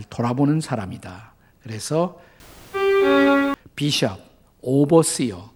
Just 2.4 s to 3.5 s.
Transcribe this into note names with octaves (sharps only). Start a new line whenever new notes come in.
G4
C#4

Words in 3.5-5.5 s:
비숍, 오버시어,